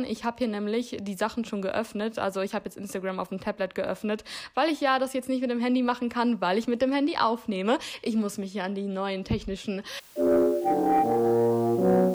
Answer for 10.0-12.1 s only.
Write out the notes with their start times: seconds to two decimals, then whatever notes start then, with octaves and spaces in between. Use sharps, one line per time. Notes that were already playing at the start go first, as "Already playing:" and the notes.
10.18 C4 F4 G#4 D5
10.65 F#1 D3 D#4 A4 G5
11.04 A#2
11.78 F#3 B3 C#4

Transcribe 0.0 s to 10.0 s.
Ich habe hier nämlich die Sachen schon geöffnet. Also ich habe jetzt Instagram auf dem Tablet geöffnet, weil ich ja das jetzt nicht mit dem Handy machen kann, weil ich mit dem Handy aufnehme. Ich muss mich ja an die neuen technischen